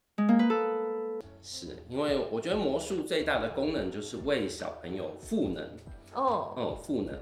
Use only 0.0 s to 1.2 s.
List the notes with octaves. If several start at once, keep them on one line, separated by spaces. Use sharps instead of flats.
G#3
A#3
B4
A4